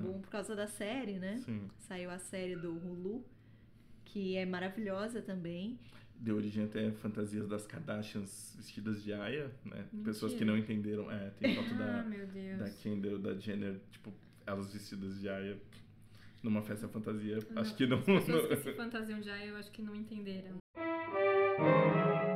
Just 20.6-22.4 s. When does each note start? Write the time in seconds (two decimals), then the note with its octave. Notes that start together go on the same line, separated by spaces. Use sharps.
20.79 E4
21.14 G4 D5
21.60 D#3 E3 G#3 C#4 C5
21.92 F#3 G#4 E5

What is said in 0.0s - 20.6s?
um boom por causa da série, né? Sim. Saiu a série do Hulu, que é maravilhosa também. Deu origem até fantasias das Kardashians vestidas de Aya, né? Mentira. Pessoas que não entenderam. É, tem foto Ah, da, meu Deus. da Kendall, da Jenner, tipo, elas vestidas de Aya numa festa fantasia. Acho que não. As pessoas que se fantasiam já, eu acho que não entenderam.